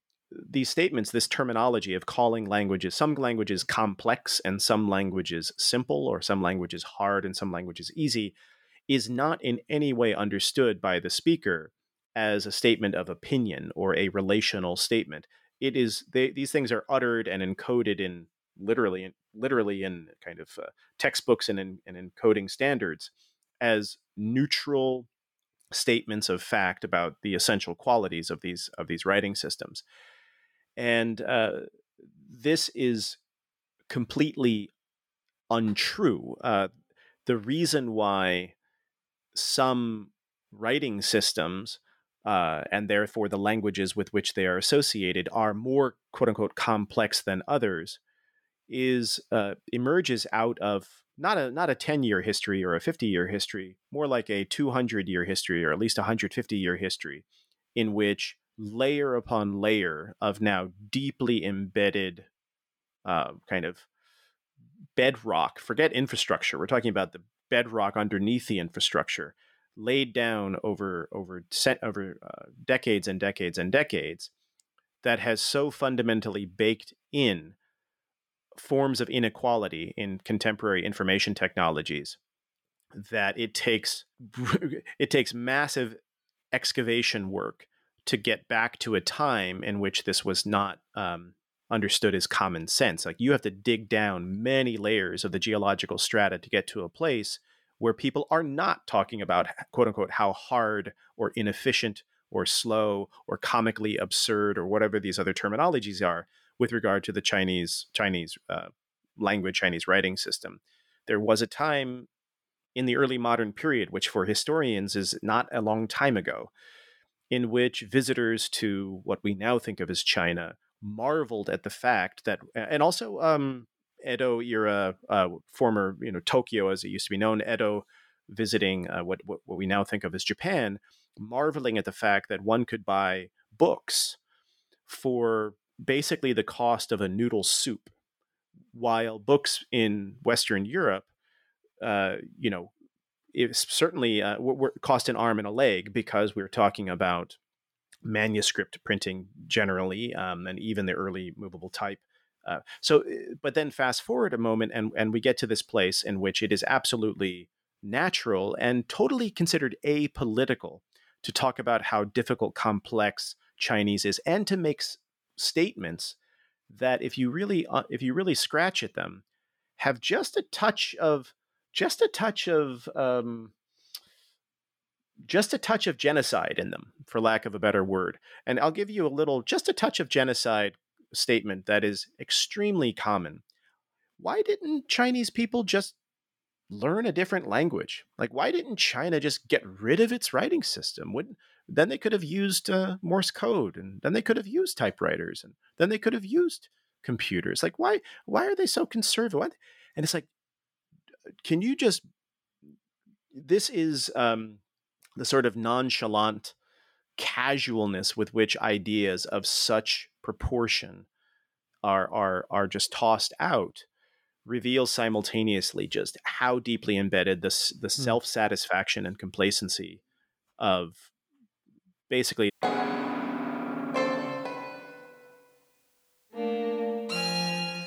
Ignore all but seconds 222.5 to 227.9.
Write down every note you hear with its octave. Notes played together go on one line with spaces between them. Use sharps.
C#3 B3 D4 G#4 F#5
A4 C5 D5
B4
A3 A#3 D4
F3 G#5 F6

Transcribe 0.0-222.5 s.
these statements, this terminology of calling languages, some languages complex and some languages simple, or some languages hard and some languages easy is not in any way understood by the speaker as a statement of opinion or a relational statement. It is they, these things are uttered and encoded in literally, literally in kind of uh, textbooks and in, and encoding standards as neutral statements of fact about the essential qualities of these of these writing systems, and uh, this is completely untrue. Uh, the reason why some writing systems uh, and therefore the languages with which they are associated are more quote unquote complex than others is uh, emerges out of not a not a 10 year history or a 50 year history more like a 200 year history or at least a 150 year history in which layer upon layer of now deeply embedded uh, kind of bedrock. Forget infrastructure. We're talking about the bedrock underneath the infrastructure, laid down over over over uh, decades and decades and decades, that has so fundamentally baked in forms of inequality in contemporary information technologies that it takes it takes massive excavation work to get back to a time in which this was not um, understood as common sense. Like you have to dig down many layers of the geological strata to get to a place where people are not talking about quote unquote how hard or inefficient or slow or comically absurd or whatever these other terminologies are with regard to the Chinese Chinese uh, language Chinese writing system. There was a time in the early modern period, which for historians is not a long time ago, in which visitors to what we now think of as China marveled at the fact that, and also um, Edo era, uh, former you know Tokyo as it used to be known, Edo visiting uh, what, what, what we now think of as Japan, marveling at the fact that one could buy books for basically the cost of a noodle soup, while books in Western Europe uh, you know, certainly uh, cost an arm and a leg because we're talking about manuscript printing generally, um, and even the early movable type. Uh, so, uh, but then fast forward a moment, and and we get to this place in which it is absolutely natural and totally considered apolitical to talk about how difficult, complex Chinese is, and to make s- statements that, if you really uh, if you really scratch at them, have just a touch of just a touch of um, just a touch of genocide in them, for lack of a better word. And I'll give you a little, just a touch of genocide statement that is extremely common. Why didn't Chinese people just learn a different language? Like, why didn't China just get rid of its writing system? Wouldn't, then they could have used uh, Morse code, and then they could have used typewriters, and then they could have used computers. Like, why? Why are they so conservative? And it's like can you just this is um, the sort of nonchalant casualness with which ideas of such proportion are are are just tossed out reveals simultaneously just how deeply embedded this the mm. self-satisfaction and complacency of basically